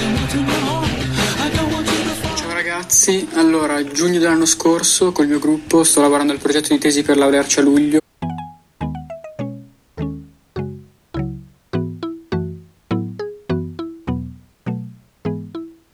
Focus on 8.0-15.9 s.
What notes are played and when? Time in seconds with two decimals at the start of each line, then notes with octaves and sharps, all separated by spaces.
8.22 F#2 E3 B3 G#5
8.30 F#5
8.38 G#5
8.81 D#2 D#3 G#3 B3 G#5
8.95 F#5
9.10 E5
9.24 D#5
9.39 B2 G#3 C#4 C#5
9.97 D#2 D#3 G#3 C#4 A4
10.56 F#2 C#3 G#3 F#4
11.14 C#2 C#3 F#3 E4
11.73 G#2 E3 B3 F#4
12.03 E4
12.32 F#2 E3 A3 F#4
12.91 A2 F#3 B3 E4
13.19 G#4
13.49 F#2 E3 B3 F#4
13.79 E4
14.07 E2 B2 F#3 B3
14.66 B2 F#3 A3
15.25 G#2 E3 G#3 B3 G#4
15.55 E4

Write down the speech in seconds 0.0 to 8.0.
Ciao ragazzi, allora giugno dell'anno scorso col mio gruppo sto lavorando al progetto di tesi per laurearci a luglio